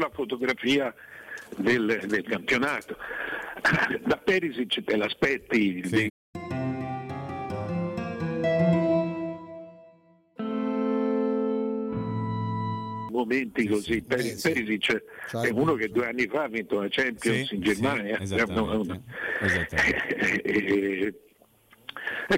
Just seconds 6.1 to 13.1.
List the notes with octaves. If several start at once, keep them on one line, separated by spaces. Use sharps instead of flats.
F4
C3
G4
C#3
G4
G#2
F3
A#3
E3
E5
F3
E4
A3 C4 A4
A2 F3 C#4 B5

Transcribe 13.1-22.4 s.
momenti così. Peri- Perisic è uno che due anni fa ha vinto la Champions Sì, in Germania. sì, esattamente. Eh,